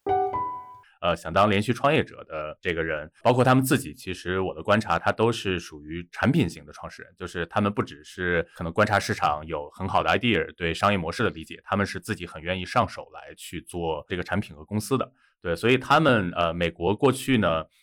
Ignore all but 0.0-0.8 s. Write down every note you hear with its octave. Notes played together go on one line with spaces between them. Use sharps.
G4 F#5
B5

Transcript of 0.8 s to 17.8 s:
呃，想当连续创业者的这个人，包括他们自己，其实我的观察，他都是属于产品型的创始人，就是他们不只是可能观察市场有很好的 idea，对商业模式的理解，他们是自己很愿意上手来去做这个产品和公司的。对，所以他们呃，美国过去呢。